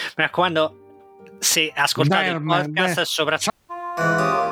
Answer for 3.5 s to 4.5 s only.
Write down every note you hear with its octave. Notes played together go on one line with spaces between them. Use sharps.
F4
G#2 E3 F#5
C#4 F4 G4 D#6
A#3 F4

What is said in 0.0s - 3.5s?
raccomando, se ascoltate Derman, il podcast,Der- soprattutto.